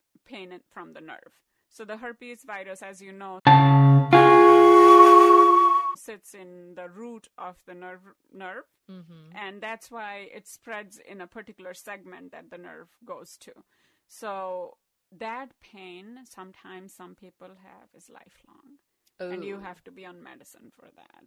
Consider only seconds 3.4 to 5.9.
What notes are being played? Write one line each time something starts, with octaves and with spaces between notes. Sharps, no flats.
C#3 A5
F4 G#4 C#6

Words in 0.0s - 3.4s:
pain from the nerve. So the herpes virus, as you know,